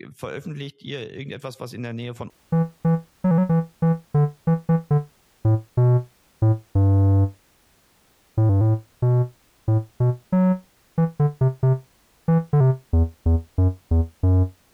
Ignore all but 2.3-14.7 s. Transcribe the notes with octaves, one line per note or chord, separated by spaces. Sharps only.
E3
E3
F#3
E3
F#3
E3
E3
D3
E3
E3
D3
A2
B2
A2
G2
A2
G2
A2
B2
A2
B2
F#3
E3
D3
C3
C3
E3
D3
C3
E2
E2
F#2
E2
F#2